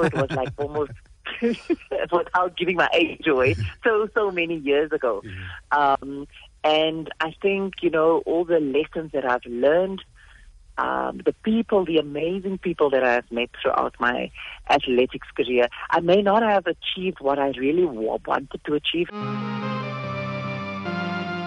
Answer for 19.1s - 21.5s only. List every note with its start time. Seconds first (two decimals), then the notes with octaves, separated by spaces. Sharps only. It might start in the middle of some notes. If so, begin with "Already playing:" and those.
Already playing: G#3
19.21 C3
19.42 A#4
19.62 C3 C5
19.83 D5
20.03 G2 D5
20.44 G2
20.85 F3 F5
21.27 F3